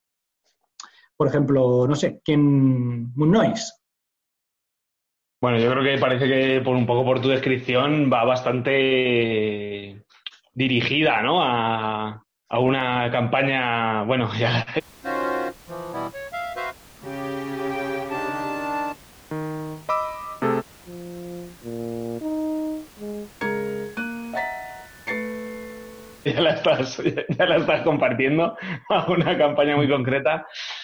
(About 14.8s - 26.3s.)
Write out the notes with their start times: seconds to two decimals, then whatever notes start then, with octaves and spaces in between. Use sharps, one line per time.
15.04 D#3 C#4 F4 F#4 C5
15.68 E3 F3
15.93 B2 E3 G3 B3 E4
16.14 C#5
16.33 E5 F5
16.56 F#4 B4 C5 E5 F5
17.02 C#3 G4
17.70 G5
18.10 D#3 D4 A5
19.31 D#3
19.89 D#5 B5 D6 E6
20.42 C3 A3 G#4 A4
20.85 F3
21.63 A#2
22.21 D#4
22.99 G#3
23.41 C#3 G#3 A#4 A#5 G#6 C#7
23.97 A#3 F#6 D#7
24.33 D#5 E5 F#5 A#5 A6 B6
25.07 A3 B4 A6 C7 C#7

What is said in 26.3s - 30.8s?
la estás, ya la estás compartiendo, a una campaña muy concreta,